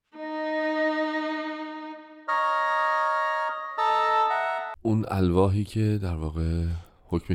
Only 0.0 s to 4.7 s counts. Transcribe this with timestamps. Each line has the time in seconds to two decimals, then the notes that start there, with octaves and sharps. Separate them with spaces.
0.17 D#4 D#5
2.28 C#5 D#5 A#5 F6
3.78 A4 D#5 A5 A#5 E6
4.30 E5 F#5 A#5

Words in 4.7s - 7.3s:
اون الواحی که در واقع حکم